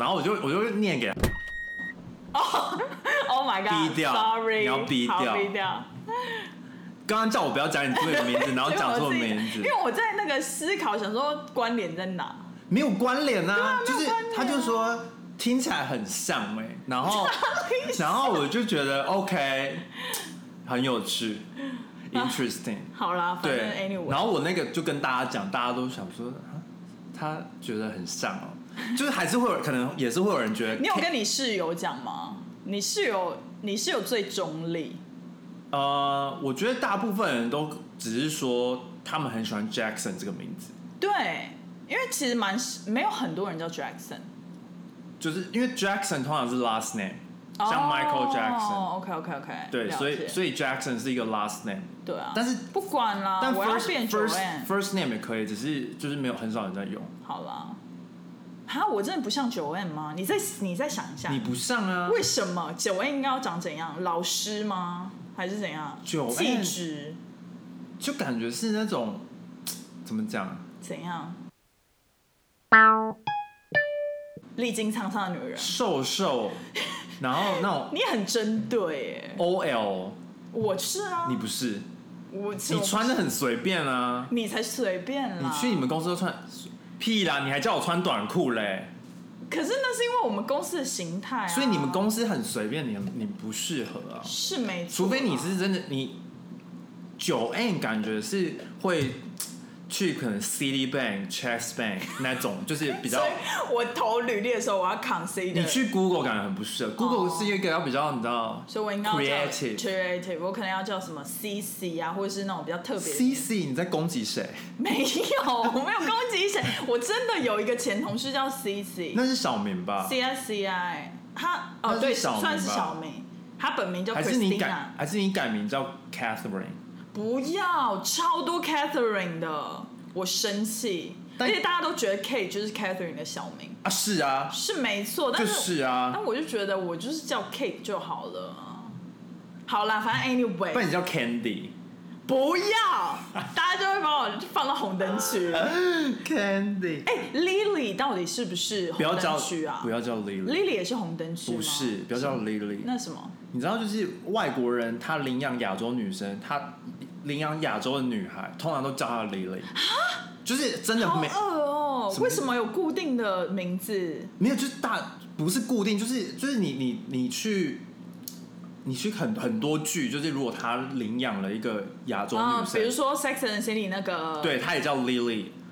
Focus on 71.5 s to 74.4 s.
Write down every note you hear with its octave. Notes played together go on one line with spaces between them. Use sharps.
A3
G#5
D5